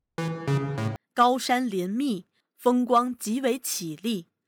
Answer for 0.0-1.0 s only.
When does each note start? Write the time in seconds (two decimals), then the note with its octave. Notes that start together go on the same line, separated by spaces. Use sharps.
0.18 E3
0.48 C#3
0.78 A2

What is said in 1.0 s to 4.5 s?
高山林密，风光极为绮丽。